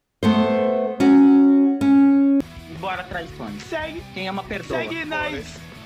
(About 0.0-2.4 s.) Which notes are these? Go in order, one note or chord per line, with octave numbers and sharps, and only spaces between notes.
A3 B3 C5
C#4 F#4
C#4